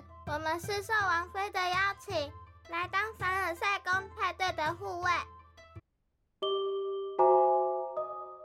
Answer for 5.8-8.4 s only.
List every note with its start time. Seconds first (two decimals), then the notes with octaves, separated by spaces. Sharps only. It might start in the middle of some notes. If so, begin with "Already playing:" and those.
6.42 G4 D#5 D6 G7
7.19 F#4 C5 E5 G#5 A#5 D6
7.97 D#5 D#6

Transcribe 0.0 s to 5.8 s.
我们是受王妃的邀请，来当凡尔赛宫派对的护卫。